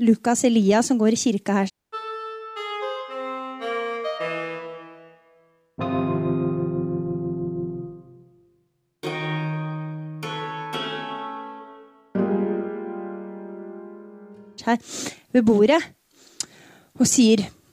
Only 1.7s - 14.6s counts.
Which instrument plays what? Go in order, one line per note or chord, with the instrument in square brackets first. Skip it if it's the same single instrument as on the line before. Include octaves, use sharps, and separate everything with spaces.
[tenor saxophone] A4
G#4
C5
C4
A#3
D#5
E3
[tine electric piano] G#1 C3 F3 F4 D#6
[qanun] D#3 C#5 D#5 G5
A4 B4 C#5
A3 C#4 C#5 E5
[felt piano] G3 G#3 A#3 F4 G#4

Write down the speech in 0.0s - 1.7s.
Lukas Elia, som går i kirka her,